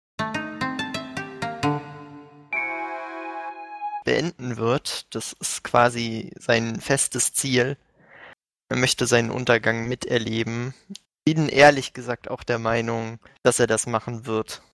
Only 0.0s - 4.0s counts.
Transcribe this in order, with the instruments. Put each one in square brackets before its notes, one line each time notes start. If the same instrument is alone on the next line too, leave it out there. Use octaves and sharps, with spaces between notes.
[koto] A3
D#4
C4
A5
E5
G4
A#3
D3
[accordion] E4 F#4 C5 [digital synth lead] G#5 [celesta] C#7 D7